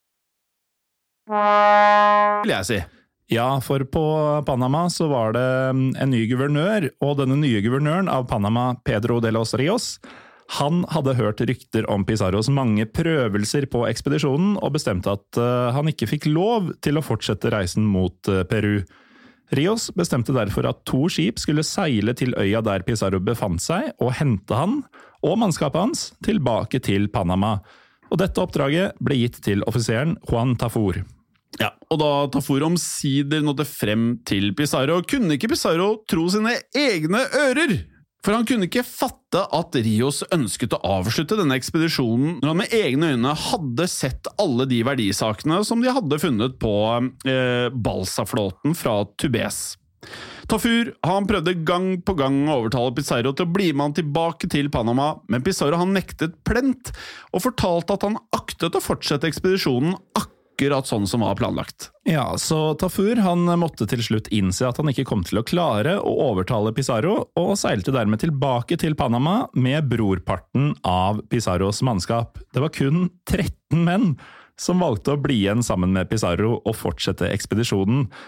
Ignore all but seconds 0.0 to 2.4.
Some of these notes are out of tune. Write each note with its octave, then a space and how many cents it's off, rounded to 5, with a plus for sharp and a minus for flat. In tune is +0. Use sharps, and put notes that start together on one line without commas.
G#3 -5